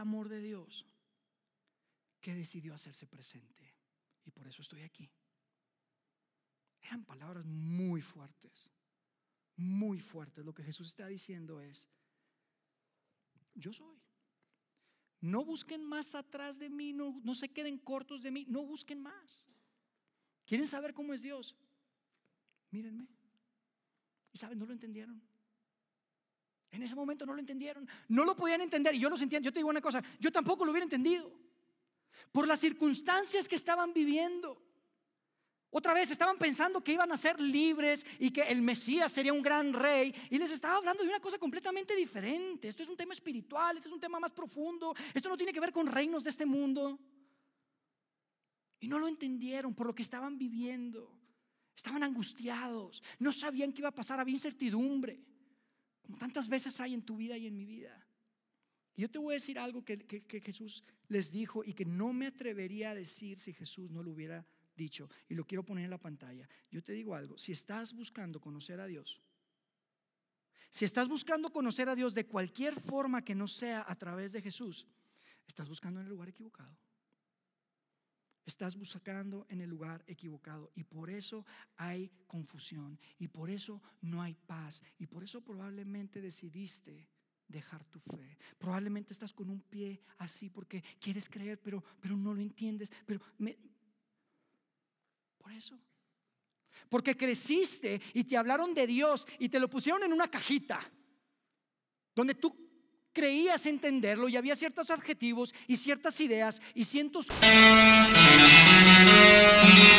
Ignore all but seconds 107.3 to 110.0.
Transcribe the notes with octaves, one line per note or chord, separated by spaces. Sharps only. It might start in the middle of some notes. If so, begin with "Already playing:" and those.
A3
E3
D3
D3
E3
F#3
F#3
G#3
F#3
G#3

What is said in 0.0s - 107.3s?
amor de Dios que decidió hacerse presente. Y por eso estoy aquí. Eran palabras muy fuertes, muy fuertes. Lo que Jesús está diciendo es, yo soy. No busquen más atrás de mí, no, no se queden cortos de mí, no busquen más. ¿Quieren saber cómo es Dios? Mírenme. Y saben, no lo entendieron. En ese momento no lo entendieron, no lo podían entender y yo lo entiendo. Yo te digo una cosa, yo tampoco lo hubiera entendido por las circunstancias que estaban viviendo. Otra vez estaban pensando que iban a ser libres y que el Mesías sería un gran rey y les estaba hablando de una cosa completamente diferente. Esto es un tema espiritual, esto es un tema más profundo, esto no tiene que ver con reinos de este mundo. Y no lo entendieron por lo que estaban viviendo. Estaban angustiados, no sabían qué iba a pasar, había incertidumbre como tantas veces hay en tu vida y en mi vida. Y yo te voy a decir algo que, Jesús les dijo y que no me atrevería a decir si Jesús no lo hubiera dicho. Y lo quiero poner en la pantalla. Yo te digo algo, si estás buscando conocer a Dios, si estás buscando conocer a Dios de cualquier forma que no sea a través de Jesús, estás buscando en el lugar equivocado. Estás buscando en el lugar equivocado y por eso hay confusión y por eso no hay paz y por eso probablemente decidiste dejar tu fe. Probablemente estás con un pie así porque quieres creer pero, pero no lo entiendes. Pero por eso. Porque creciste y te hablaron de Dios y te lo pusieron en una cajita donde tú creías entenderlo y había ciertos adjetivos y ciertas ideas y ciertos